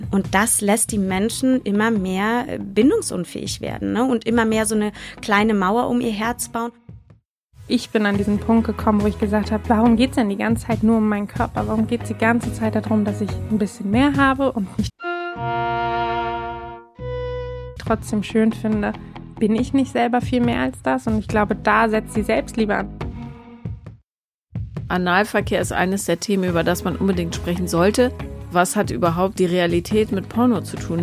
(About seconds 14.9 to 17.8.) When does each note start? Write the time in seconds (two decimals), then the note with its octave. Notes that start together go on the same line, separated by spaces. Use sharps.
15.00 F4 F6
15.36 E1 C2 A#3 F4
16.99 B1 B4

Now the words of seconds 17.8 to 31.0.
trotzdem schön finde? Bin ich nicht selber viel mehr als das? Und ich glaube, da setzt sie Selbstliebe an. Analverkehr ist eines der Themen, über das man unbedingt sprechen sollte. Was hat überhaupt die Realität mit Porno zu tun?